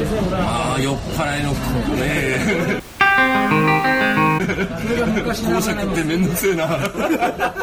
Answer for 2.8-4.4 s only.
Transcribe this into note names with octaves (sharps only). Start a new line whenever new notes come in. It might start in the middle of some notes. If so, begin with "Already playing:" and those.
G4
C4
G#3
D#3
G4
C4
G#3
D#3